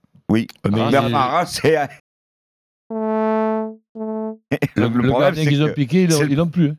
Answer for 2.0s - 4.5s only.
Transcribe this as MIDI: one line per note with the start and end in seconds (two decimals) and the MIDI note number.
2.92 3.71 57
3.96 4.30 57